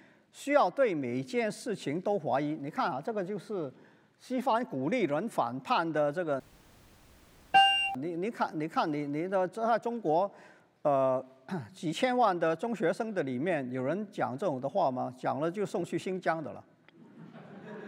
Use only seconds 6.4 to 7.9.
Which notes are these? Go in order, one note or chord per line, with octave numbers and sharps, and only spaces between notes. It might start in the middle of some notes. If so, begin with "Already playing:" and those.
G5 F7